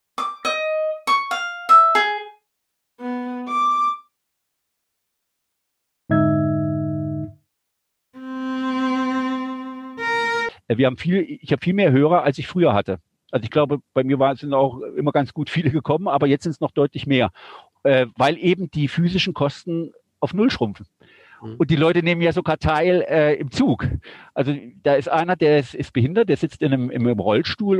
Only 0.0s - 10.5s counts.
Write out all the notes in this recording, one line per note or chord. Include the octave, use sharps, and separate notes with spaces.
D6
D#5
C#6
F5
E5
G#4
B3
D6
F2 G#2 D3 D#4 E5 G#6
C4
A#4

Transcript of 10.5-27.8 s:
äh, wir haben viel, ich habe viel mehr Hörer, als ich früher hatte. Also ich glaube, bei mir war, sind auch immer ganz gut viele gekommen, aber jetzt sind es noch deutlich mehr, äh, weil eben die physischen Kosten auf Null schrumpfen. Mhm. Und die Leute nehmen ja sogar teil äh, im Zug. Also da ist einer, der ist, ist behindert, der sitzt in einem, im, im Rollstuhl